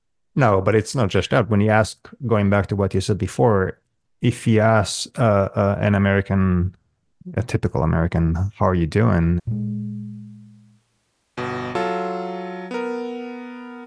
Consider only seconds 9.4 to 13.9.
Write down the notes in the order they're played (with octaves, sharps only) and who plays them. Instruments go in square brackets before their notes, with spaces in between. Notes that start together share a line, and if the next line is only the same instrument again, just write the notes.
[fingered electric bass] A#2 G#3
[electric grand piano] G1 B2
F#3 F4 A4 E6
B3 A#4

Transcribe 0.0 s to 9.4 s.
No, but it's not just that. When you ask, going back to what you said before, if you ask uh, uh, an American a typical American, how are you doing?